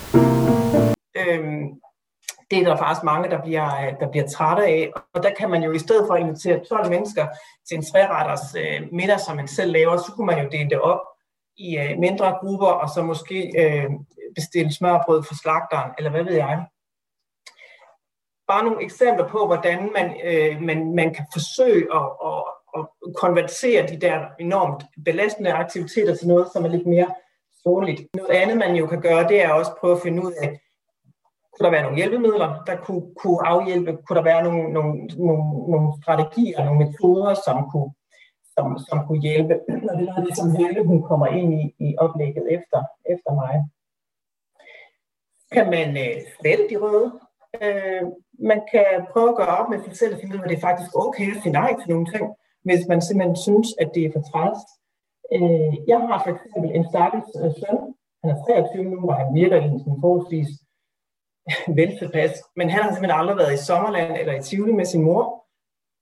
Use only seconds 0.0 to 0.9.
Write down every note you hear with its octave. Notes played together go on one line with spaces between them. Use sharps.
C3 E3 A#3 F4
A2 E3 A#3
A#2 A3 D4